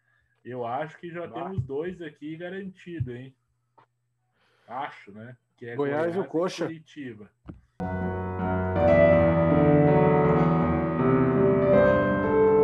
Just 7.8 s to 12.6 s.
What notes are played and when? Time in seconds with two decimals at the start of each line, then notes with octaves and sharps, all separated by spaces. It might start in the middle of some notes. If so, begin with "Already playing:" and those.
Already playing: F#2 F#3 B4
8.01 F#3
8.39 F#2
8.76 E2 D5
8.88 E5
9.00 D5
9.13 E2
9.50 D3
9.87 F#3
10.25 E2
10.62 E2
10.99 C3
11.36 G3
11.62 D5
11.73 G2 C5
12.11 G2
12.23 A4
12.48 D3 A4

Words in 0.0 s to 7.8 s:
Eu acho que já bah. temos dois aqui garantido, hein? Acho, né? Que é Goiás, Goiás e o Coxa. Curitiba.